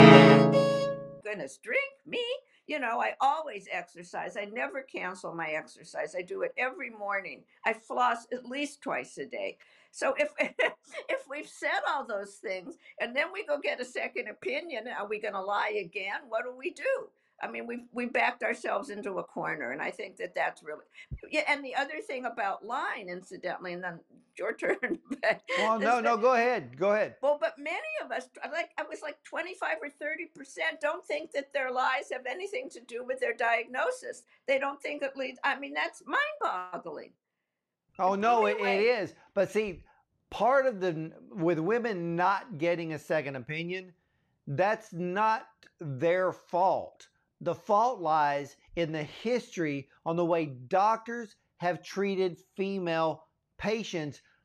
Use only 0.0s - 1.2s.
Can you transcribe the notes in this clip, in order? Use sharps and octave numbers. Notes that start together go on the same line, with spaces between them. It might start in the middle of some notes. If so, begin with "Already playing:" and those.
Already playing: C#3 E3 A3 D#4
C#5
C#5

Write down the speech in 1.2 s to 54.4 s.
goodness, drink me," you know, I always exercise. I never cancel my exercise. I do it every morning. I floss at least twice a day. So if if we've said all those things and then we go get a second opinion, are we going to lie again? What do we do? I mean, we've we backed ourselves into a corner, and I think that that's really yeah. And the other thing about lying, incidentally, and then your turn. but Well, is no, that- no, go ahead. Go ahead. well, but many of us, like I was like 25 or 30 percent, don't think that their lies have anything to do with their diagnosis. They don't think it leads. I mean, that's mind-boggling. Oh no, it, it is. But see, part of the with women not getting a second opinion, that's not their fault. The fault lies in the history on the way doctors have treated female patients